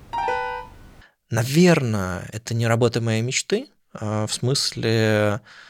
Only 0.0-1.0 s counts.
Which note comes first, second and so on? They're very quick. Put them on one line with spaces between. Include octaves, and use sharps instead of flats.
A#5 G5 A5 B4